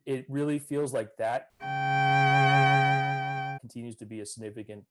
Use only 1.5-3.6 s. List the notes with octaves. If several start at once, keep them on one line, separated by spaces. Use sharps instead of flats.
C#3 G5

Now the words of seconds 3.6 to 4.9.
continues to be a significant